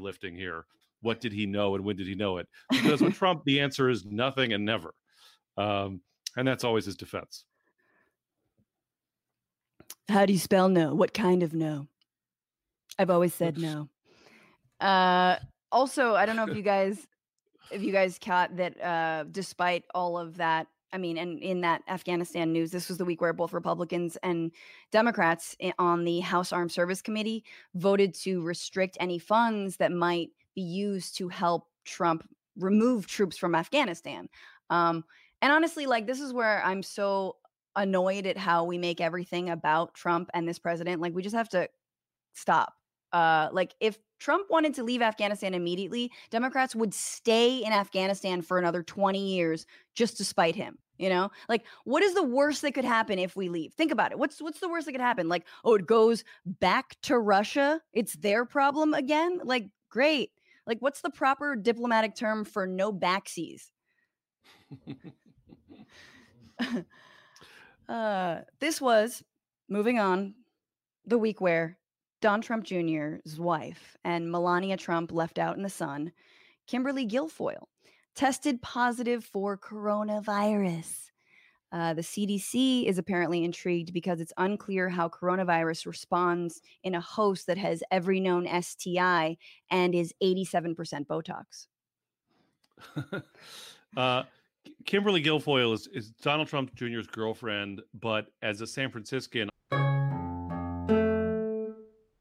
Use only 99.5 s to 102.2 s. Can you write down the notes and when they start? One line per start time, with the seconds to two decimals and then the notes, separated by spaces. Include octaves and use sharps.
99.72 C#3 C#5
100.11 F2
100.50 F2
100.89 A3